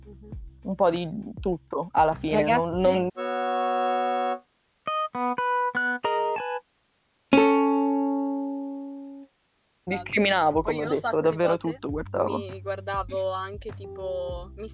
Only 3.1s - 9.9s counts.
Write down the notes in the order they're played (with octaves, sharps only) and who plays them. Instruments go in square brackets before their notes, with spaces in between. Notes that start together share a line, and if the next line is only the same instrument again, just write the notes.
[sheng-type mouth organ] B3 F#4 C#5 C#6 E6
[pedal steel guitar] D#5
B3
B4
B3 F#6
G#4 A#4 D#5 A#5
B4 G#5 A5
[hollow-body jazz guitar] C#4 A4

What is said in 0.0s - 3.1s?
Mhm. Un po' di tutto alla fine, Ragazzi, non, non esatto.